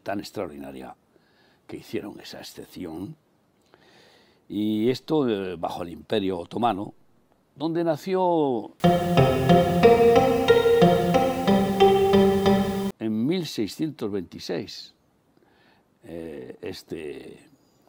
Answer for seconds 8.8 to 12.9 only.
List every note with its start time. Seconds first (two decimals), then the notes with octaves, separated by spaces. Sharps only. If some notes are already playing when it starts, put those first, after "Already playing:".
8.84 F3
9.18 C3
9.50 F3
9.83 A#3
10.16 C4
10.48 A#4
10.82 F3
11.14 C4
11.48 G3
11.80 G4
12.13 G3
12.46 G3